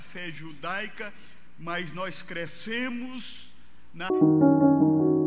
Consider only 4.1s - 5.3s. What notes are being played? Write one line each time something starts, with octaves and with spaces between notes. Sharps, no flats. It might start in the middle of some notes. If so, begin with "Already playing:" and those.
Already playing: D#4 F#4
D#3
C#4
C#4
D#3
F#4